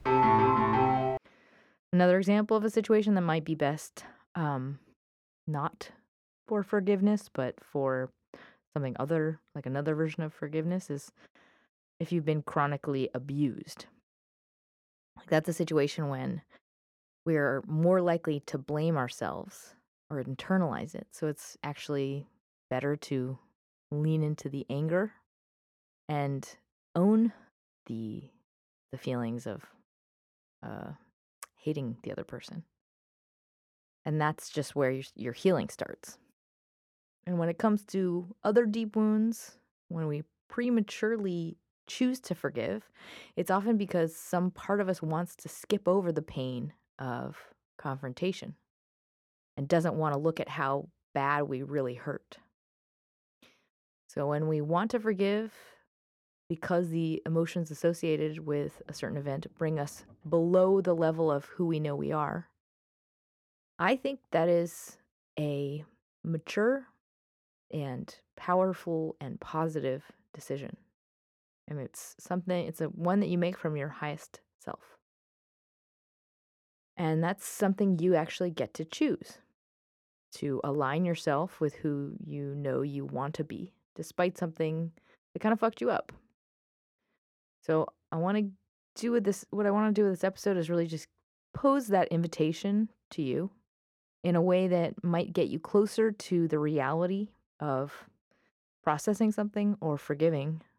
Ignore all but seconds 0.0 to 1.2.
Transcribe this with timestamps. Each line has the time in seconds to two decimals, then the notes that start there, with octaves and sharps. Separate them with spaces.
0.05 C3 A5
0.23 A2
0.39 C3
0.46 C6
0.57 A2 A5
0.73 C3 G5
0.96 E5